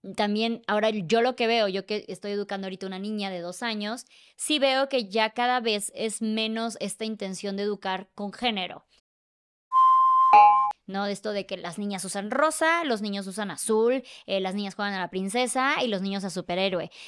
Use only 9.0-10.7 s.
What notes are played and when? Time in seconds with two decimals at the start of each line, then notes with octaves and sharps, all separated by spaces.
9.73 C6
10.33 G#5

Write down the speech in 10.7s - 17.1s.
¿no? De esto de que las niñas usan rosa, los niños usan azul, eh, las niñas juegan a la princesa y los niños a superhéroe.